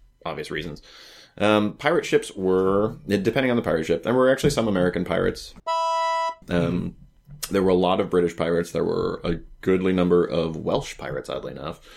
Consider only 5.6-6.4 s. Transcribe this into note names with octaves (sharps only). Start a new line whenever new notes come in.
E5 B5